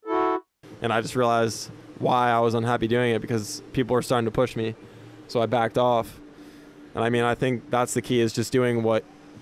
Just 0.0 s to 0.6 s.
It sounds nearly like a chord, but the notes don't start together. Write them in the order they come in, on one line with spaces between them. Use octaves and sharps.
A4 E4 F#4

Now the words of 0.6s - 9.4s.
And I just realized why I was unhappy doing it because people were starting to push me. So I backed off. And I mean, I think that's the key is just doing what